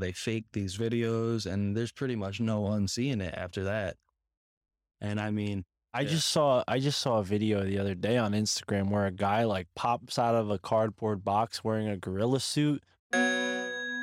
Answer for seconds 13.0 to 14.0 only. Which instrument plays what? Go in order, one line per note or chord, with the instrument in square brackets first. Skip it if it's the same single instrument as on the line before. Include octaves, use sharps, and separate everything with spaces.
[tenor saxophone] F#3 [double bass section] B3 [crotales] G#6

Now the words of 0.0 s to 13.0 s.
they fake these videos and there's pretty much no unseeing it after that. And I mean, I Yeah. just saw I just saw a video the other day on Instagram where a guy like pops out of a cardboard box wearing a gorilla suit.